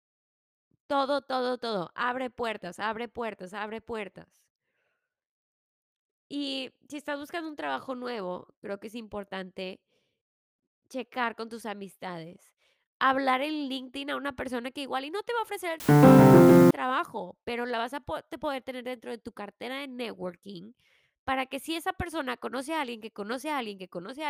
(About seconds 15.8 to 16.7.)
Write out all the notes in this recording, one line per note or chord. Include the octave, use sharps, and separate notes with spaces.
D3
G3 C4
C3
F3
F3